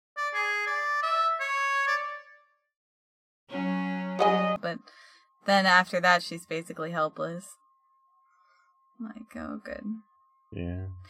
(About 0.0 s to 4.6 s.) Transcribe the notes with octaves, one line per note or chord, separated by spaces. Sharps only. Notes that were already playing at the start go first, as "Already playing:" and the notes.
D5
G#4
D5
E5
C#5
D5
F#3 C#4
F#3 G3 D#5 F#5 G#5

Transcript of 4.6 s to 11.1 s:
But then after that, she's basically helpless. Like, oh, good. yeah.